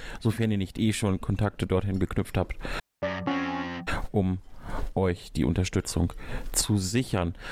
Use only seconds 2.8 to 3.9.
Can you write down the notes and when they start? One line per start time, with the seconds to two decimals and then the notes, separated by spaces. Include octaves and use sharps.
3.03 F#2 D5
3.27 F3 C4 C#4 F#5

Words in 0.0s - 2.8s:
sofern ihr nicht eh schon Kontakte dorthin geknüpft habt,